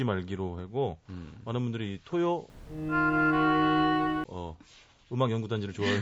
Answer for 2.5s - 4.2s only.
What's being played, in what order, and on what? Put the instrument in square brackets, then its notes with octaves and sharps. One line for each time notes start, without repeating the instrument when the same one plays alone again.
[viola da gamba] D#3
[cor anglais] F4
F4
F#4